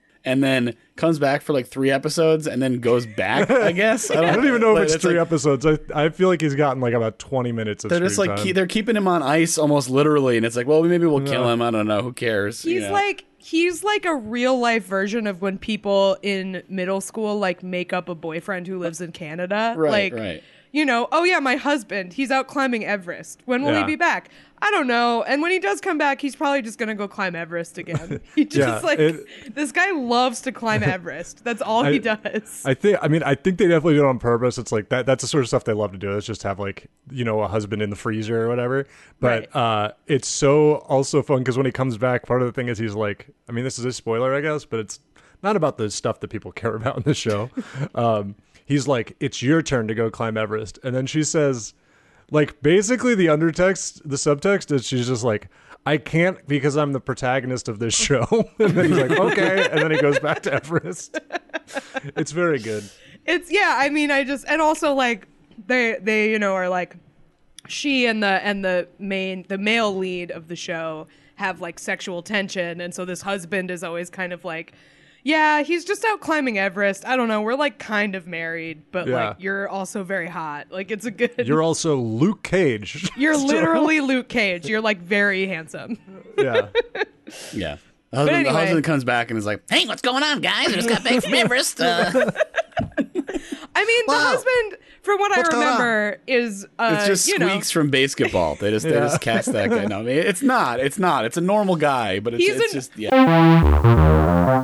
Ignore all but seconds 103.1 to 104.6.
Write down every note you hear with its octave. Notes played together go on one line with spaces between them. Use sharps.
C4
E3
E3
D2
A#2
D#2
F2
C3